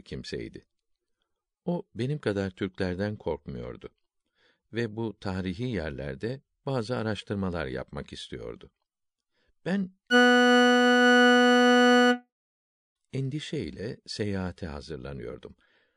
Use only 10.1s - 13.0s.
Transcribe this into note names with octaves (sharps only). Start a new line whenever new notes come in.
B3 F#6